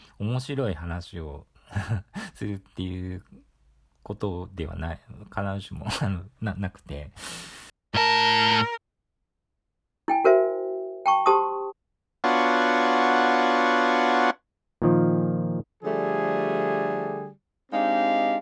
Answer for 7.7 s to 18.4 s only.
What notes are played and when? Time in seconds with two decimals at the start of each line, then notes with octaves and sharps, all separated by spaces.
7.95 A2 A#4 A5
10.08 E4 G5 G#5
10.24 F#4 A#4 C5 E5
11.06 G5 A5 C#6
11.26 G4 C5 A5 C6 C#6 D#6
12.24 B3 D4 F4 F#4 C#5
14.82 A#2 D#3 F3
15.83 D3 F3 G3 A3 G#4
17.72 G#3 C4 D4 D#4 G4 F5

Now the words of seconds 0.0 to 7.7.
面白い話をするっていうことではない、必ずしも あの、な、なくて、